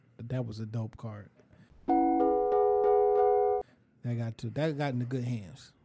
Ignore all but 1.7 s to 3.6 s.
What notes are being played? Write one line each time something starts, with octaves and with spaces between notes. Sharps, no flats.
C#4 E4 B4 F#5
G#4 B4 F#5
G#4 B4 F#5
G#4 B4 F#5
G#4 B4 F#5